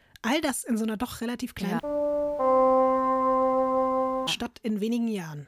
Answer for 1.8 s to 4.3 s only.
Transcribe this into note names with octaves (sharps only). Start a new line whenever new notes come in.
D4
C4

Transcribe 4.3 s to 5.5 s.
Stadt in wenigen Jahren.